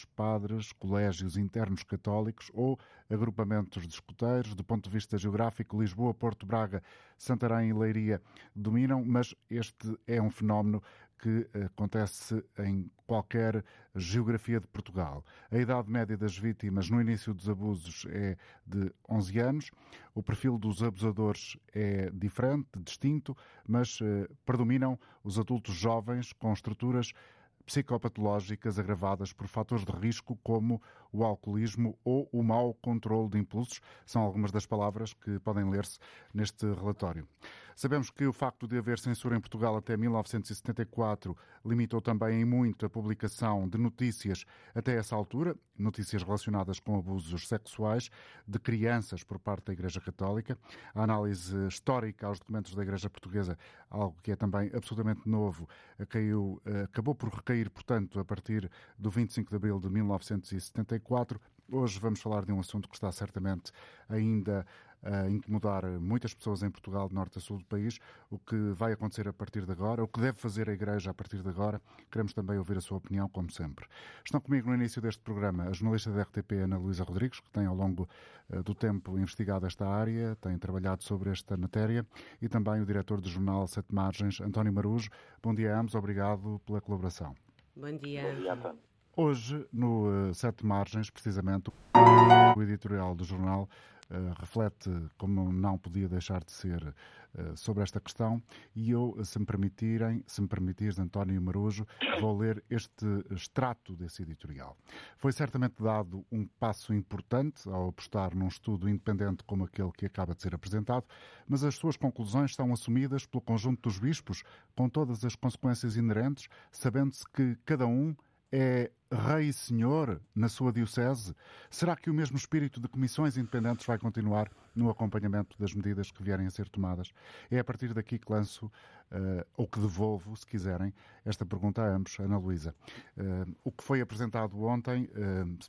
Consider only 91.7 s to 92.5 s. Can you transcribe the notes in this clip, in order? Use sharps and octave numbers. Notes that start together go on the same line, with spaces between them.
A#2 F#3 A#3 A#5
B5
A#5
F#5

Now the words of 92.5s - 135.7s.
o editorial do jornal uh, reflete, como não podia deixar de ser, uh, sobre esta questão e eu, se me permitirem, se me permitires, António Marujo, vou ler este extrato desse editorial. Foi certamente dado um passo importante ao apostar num estudo independente como aquele que acaba de ser apresentado, mas as suas conclusões são assumidas pelo conjunto dos bispos, com todas as consequências inerentes, sabendo-se que cada um é Rei e Senhor na sua Diocese? Será que o mesmo espírito de comissões independentes vai continuar no acompanhamento das medidas que vierem a ser tomadas? É a partir daqui que lanço, uh, ou que devolvo, se quiserem, esta pergunta a ambos, Ana Luísa. Uh, o que foi apresentado ontem uh,